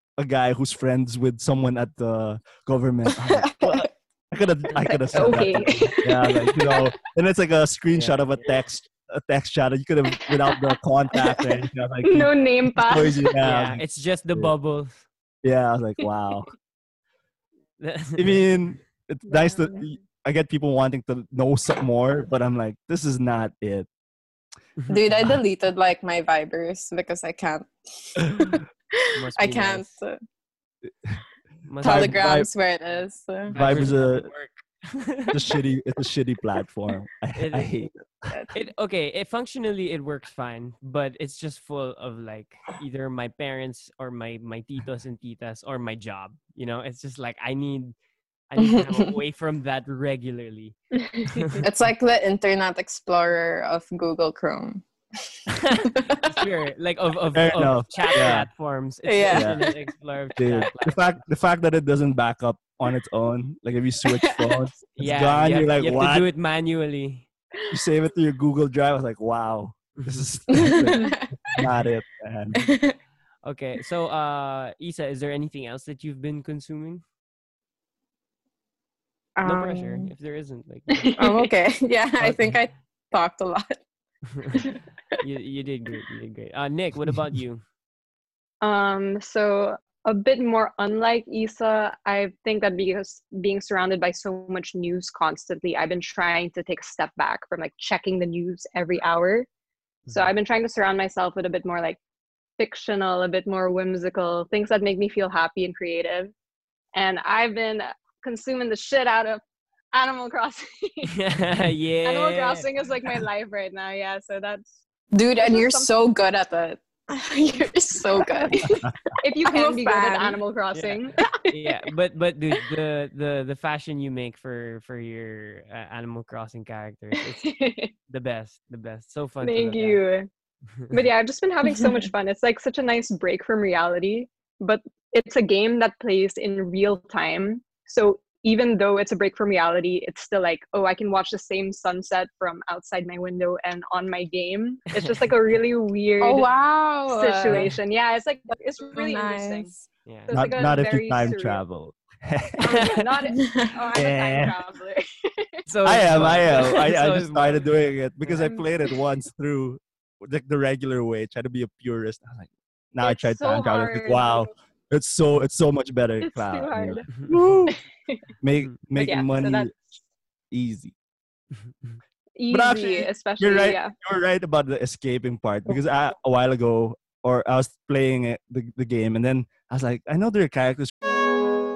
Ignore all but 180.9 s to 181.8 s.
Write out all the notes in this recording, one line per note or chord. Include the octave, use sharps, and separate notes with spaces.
G#3 B3 C#5